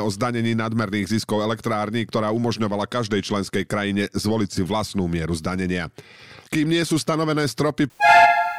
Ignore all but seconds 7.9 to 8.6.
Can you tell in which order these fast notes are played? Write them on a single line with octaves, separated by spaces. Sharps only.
G#5 F5 A5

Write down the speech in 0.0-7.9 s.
o zdanení nadmerných ziskov elektrární, ktorá umožňovala každej členskej krajine zvoliť si vlastnú mieru zdanenia. Kým nie sú stanovené stropy